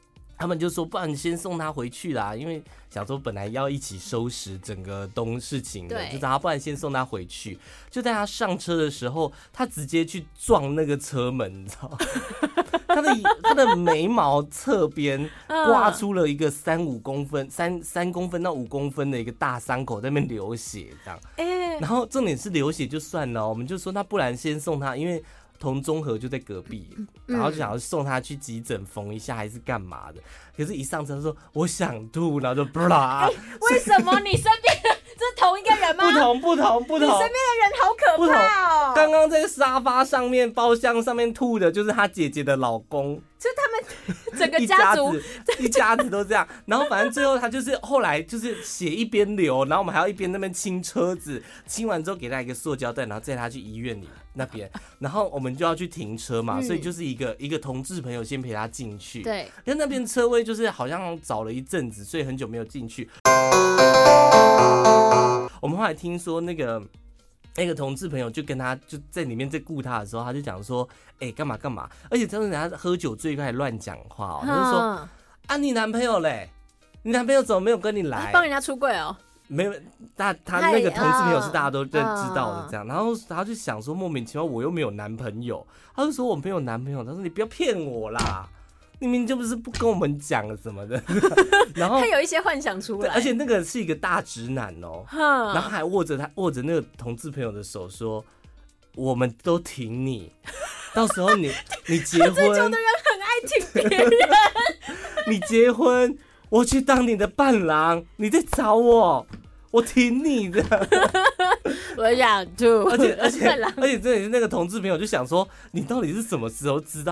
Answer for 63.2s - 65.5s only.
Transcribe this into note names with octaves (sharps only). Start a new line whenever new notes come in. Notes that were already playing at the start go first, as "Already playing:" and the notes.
C3 C5
F#3 B4
C3 C4
C4
C3 D4
A3 C4
B2
A3
B2